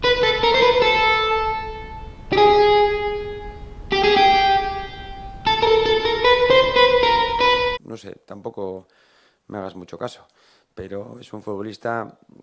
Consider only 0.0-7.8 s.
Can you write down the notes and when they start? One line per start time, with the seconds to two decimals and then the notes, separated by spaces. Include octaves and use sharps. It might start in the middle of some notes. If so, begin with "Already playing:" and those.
0.04 B4
0.23 A4
0.44 A#4
0.55 C5
0.62 B4
0.82 A4
2.32 G4
2.37 G#4
3.92 G4
4.04 G#4
4.17 G4
5.47 A4
5.63 A#4
5.67 A4
5.86 A4
6.05 A#4
6.25 B4
6.50 C5
6.76 B4
7.03 A#4
7.41 B4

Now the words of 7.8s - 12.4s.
No sé, tampoco me hagas mucho caso. Pero es un futbolista